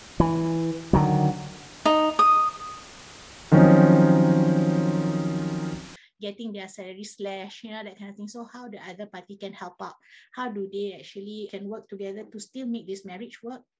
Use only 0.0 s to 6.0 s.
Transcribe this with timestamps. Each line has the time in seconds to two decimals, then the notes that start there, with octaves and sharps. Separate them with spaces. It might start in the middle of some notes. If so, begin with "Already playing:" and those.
0.20 E3
0.93 D3 D#3 F#3
1.85 D#4
2.19 D#6
3.52 D#3 F3 F#3 C4 C#4 D#4